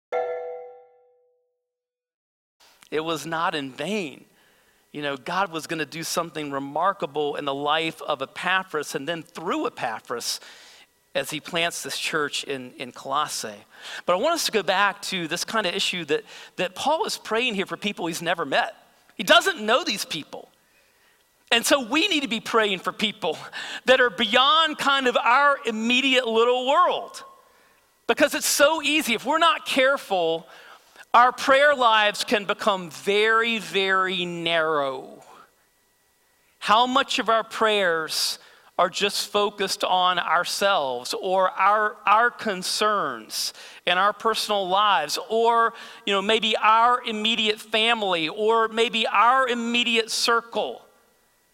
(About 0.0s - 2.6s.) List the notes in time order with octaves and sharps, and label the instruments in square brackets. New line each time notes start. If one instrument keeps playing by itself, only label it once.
[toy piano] B4 D#5 E5 F#5 G5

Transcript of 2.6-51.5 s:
it was not in vain. You know, God was going to do something remarkable in the life of Epaphras, and then through Epaphras, as he plants this church in, in Colossae. But I want us to go back to this kind of issue that, that Paul is praying here for people he's never met. He doesn't know these people. And so we need to be praying for people that are beyond kind of our immediate little world. Because it's so easy. If we're not careful, our prayer lives can become very, very narrow. How much of our prayers are just focused on ourselves or our, our concerns and our personal lives or you know maybe our immediate family or maybe our immediate circle.